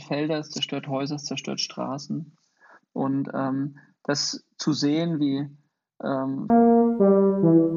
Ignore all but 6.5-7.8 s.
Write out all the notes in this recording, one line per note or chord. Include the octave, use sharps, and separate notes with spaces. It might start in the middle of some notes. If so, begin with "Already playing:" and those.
Already playing: A#3
G3
E3